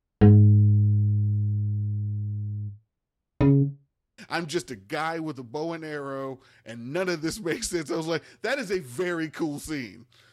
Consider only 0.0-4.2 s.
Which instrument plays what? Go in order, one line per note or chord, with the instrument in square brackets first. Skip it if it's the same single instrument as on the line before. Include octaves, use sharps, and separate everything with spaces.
[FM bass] G#2
C#3